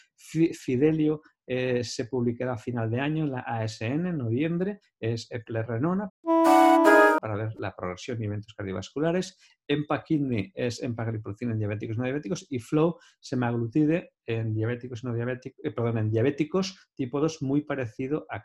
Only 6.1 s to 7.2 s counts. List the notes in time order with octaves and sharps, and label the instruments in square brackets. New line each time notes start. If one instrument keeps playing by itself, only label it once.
[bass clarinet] E4
[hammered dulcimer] D4 [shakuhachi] F#5
[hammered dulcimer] D#4 A#4 B4 [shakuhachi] G#4